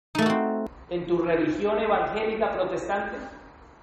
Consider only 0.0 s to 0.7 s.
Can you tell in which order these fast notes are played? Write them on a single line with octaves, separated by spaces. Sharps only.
D#4 A3 A4 F#4 C4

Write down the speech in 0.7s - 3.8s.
en tu religión evangélica protestante?